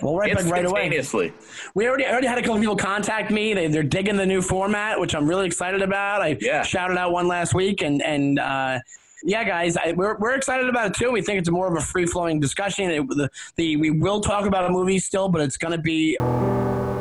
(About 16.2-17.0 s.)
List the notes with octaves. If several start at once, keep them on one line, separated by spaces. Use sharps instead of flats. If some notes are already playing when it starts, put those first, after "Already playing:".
Already playing: E1 E2 B2
G3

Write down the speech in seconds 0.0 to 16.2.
We'll write back right away. Instantaneously. We already already had a couple people contact me. They, they're digging the new format, which I'm really excited about. I Yeah. shouted out one last week, and and uh, yeah, guys, I, we're we're excited about it too. We think it's more of a free flowing discussion. It, the, the we will talk about a movie still, but it's going to be